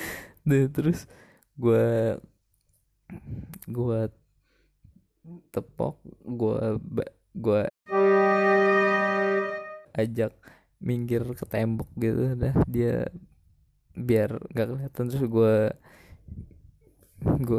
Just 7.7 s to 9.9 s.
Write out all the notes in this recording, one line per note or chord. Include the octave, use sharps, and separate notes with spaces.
G3 G4 D#5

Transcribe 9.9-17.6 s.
ajak minggir ke tembok gitu dah. Dia biar gak kelihatan terus gue gue